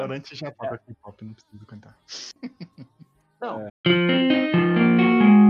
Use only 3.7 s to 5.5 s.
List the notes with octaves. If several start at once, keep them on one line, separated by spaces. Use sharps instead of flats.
F3
C4
D#4
F3
A#3
F#4
G#3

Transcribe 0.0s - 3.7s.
restaurante já toca K-pop, não preciso cantar. Não, É.